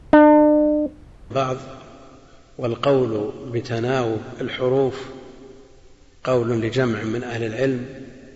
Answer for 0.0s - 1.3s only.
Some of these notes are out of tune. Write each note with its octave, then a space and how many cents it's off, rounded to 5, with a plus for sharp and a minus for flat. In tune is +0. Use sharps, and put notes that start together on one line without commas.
D4 +40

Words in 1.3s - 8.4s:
بعض. والقول بتناوب الحروف قول لجمع من أهل العلم.